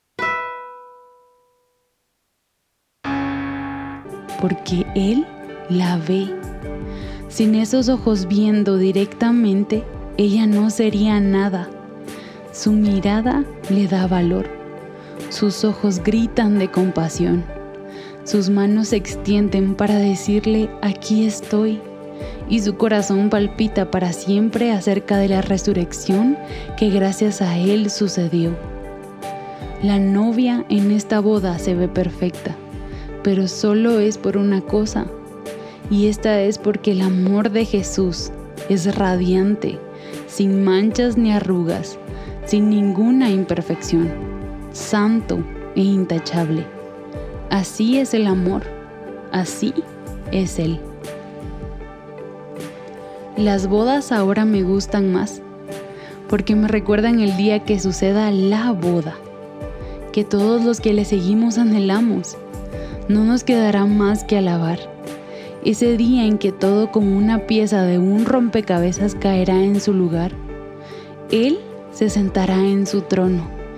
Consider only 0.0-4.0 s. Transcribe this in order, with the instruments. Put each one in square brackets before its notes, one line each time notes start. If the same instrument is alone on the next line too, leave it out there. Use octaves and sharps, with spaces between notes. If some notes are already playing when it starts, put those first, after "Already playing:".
[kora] B4 E5
[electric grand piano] G1 C#2 C#4 G#5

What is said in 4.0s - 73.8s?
porque Él la ve. Sin esos ojos viendo directamente, ella no sería nada. Su mirada le da valor. Sus ojos gritan de compasión. Sus manos se extienden para decirle, aquí estoy. Y su corazón palpita para siempre acerca de la resurrección que gracias a él sucedió. La novia en esta boda se ve perfecta, pero solo es por una cosa, y esta es porque el amor de Jesús es radiante sin manchas ni arrugas, sin ninguna imperfección, santo e intachable. Así es el amor, así es Él. Las bodas ahora me gustan más, porque me recuerdan el día que suceda la boda, que todos los que le seguimos anhelamos. No nos quedará más que alabar ese día en que todo como una pieza de un rompecabezas caerá en su lugar, Él se sentará en su trono